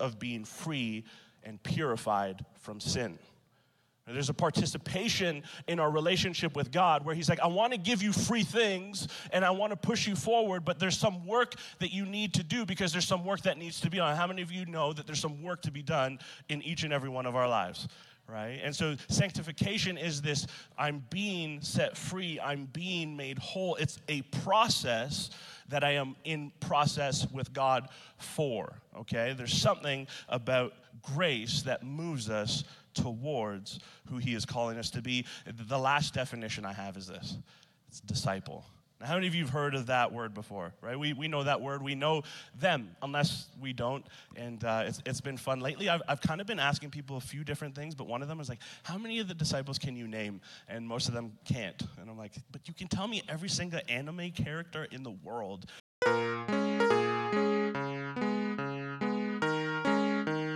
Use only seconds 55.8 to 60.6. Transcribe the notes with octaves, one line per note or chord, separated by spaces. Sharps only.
B4
A#2 A#4
G#3 C#4
A#4
A#2 G#4
G#3 C#4
C#3
B3
G#3
C#3
G#3 B3
D#3 A#4
G#3 C#4
D#3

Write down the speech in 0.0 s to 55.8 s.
of being free and purified from sin. There's a participation in our relationship with God where He's like, I want to give you free things and I want to push you forward, but there's some work that you need to do because there's some work that needs to be done. How many of you know that there's some work to be done in each and every one of our lives? Right? And so sanctification is this I'm being set free, I'm being made whole. It's a process that I am in process with God for. Okay? There's something about grace that moves us towards who he is calling us to be. The last definition I have is this it's disciple. Now, how many of you have heard of that word before, right? We, we know that word. We know them, unless we don't. And uh, it's, it's been fun. Lately, I've, I've kind of been asking people a few different things, but one of them is like, how many of the disciples can you name? And most of them can't. And I'm like, but you can tell me every single anime character in the world.